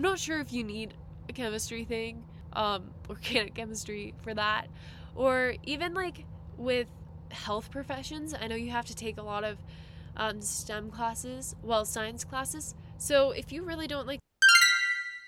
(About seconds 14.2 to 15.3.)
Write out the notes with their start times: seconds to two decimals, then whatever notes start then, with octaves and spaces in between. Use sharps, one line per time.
14.42 G6
14.49 F6
14.55 C7
14.61 B6